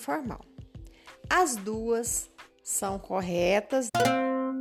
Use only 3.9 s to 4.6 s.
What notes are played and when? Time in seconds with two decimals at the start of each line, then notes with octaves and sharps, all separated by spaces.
3.95 F4
4.00 B4
4.05 C4